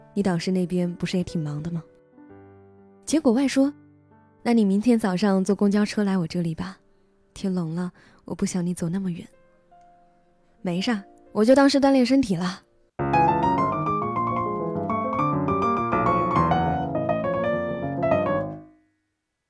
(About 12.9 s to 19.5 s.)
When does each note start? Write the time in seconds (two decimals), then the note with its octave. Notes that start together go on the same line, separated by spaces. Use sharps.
12.99 C#2
13.13 E3 G#5
13.28 C#2 A5
13.43 F#2 A#5
13.58 G1 C6
13.72 D#3 D6
13.86 G#3 D6
14.01 A#2 C#6
14.16 A#1 C6
14.27 F3 C#6
14.36 C6
14.46 G#3
14.60 E3
14.75 G2
14.89 A3 C#6
15.04 C4
15.13 C#6
15.18 D3 D6
15.33 F#2
15.48 G3 D6
15.62 A#3 D6
15.77 A#2 D6
15.92 B1 D6
16.06 F3 C#6
16.21 B1
16.31 C#6
16.36 E2 C6
16.50 F#1 F#5
16.65 C#3
16.80 E3
16.95 A2 D#5
17.09 A1 D#5
17.24 F3 C#5
17.34 C#5
17.38 A#3
17.44 D5
17.53 F2
17.68 F#1
17.82 C#3
17.97 F3
18.03 E5
18.11 G2 D#5
18.26 G#1 C#5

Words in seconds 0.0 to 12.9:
你导师那边不是也挺忙的吗？”结果外说：“那你明天早上坐公交车来我这里吧，天冷了，我不想你走那么远。”没事，我就当是锻炼身体了。